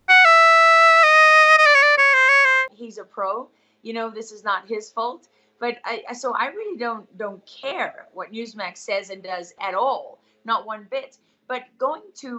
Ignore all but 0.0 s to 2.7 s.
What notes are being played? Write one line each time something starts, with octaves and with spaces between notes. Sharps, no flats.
F#5
E5
D#5
D#5
D5
C#5
D5
C#5
C5
C#5
C5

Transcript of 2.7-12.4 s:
he's a pro. You know, this is not his fault. But I, I- so I really don't don't care what Newsmax says and does at all, not one bit. But going to